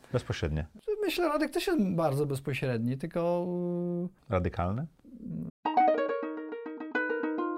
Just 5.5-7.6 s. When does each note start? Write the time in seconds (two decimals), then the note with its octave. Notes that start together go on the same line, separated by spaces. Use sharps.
5.65 D#4 A#5
5.77 F#5
5.80 D#4
5.88 D#5
5.94 A#4 C#5
6.08 A#4 C#5
6.22 D#4
6.37 A#4
6.52 A#4
6.66 D#4
6.80 D#4
6.94 D#4 B4
7.10 A#4
7.23 D#4
7.38 F4